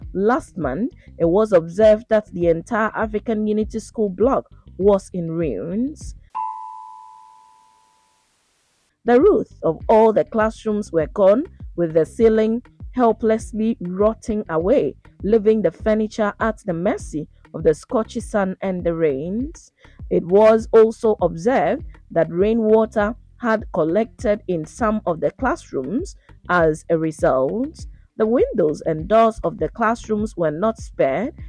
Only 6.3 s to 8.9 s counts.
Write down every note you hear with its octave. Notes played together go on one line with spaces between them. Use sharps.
A5 B5 C6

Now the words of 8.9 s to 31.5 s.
The roof of all the classrooms were gone, with the ceiling helplessly rotting away, leaving the furniture at the mercy of the scorchy sun and the rains. It was also observed that rainwater had collected in some of the classrooms. As a result, the windows and doors of the classrooms were not spared,